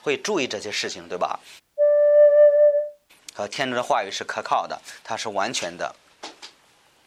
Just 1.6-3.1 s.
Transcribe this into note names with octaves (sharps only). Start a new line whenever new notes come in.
D5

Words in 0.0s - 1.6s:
会注意这些事情，对吧？